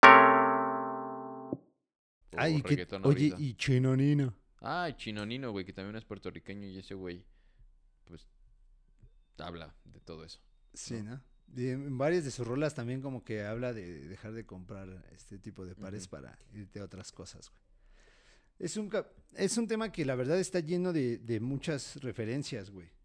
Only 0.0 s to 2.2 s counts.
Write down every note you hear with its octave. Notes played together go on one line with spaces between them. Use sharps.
C3 A3 C#4 A#4 C#5